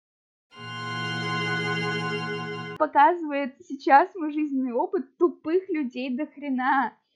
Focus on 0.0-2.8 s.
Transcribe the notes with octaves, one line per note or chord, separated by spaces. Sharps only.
A#2 E3 G#4 F#5 C6 F6